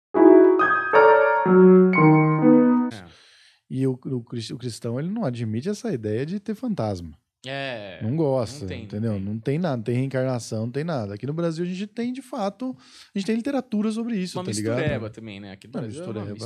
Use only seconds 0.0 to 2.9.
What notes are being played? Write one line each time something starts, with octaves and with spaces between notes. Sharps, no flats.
D#4 E4 F#4 G#4
D#6 G6 G#6
A4 C#5 D5 A#5 F6
F#3
D#3 C6 C#7
B3 D#4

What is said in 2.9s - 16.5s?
É. E o, o, o cristão, ele não admite essa ideia de ter fantasma. É. não gosta, não tem, não entendeu? tem. Não tem. nada, não tem reencarnação, não tem nada. Aqui no Brasil a gente tem, de fato, a gente tem literatura sobre isso, Uma tá ligado? mistureba também, né? Aqui no Uma Brasil é uma mistureba.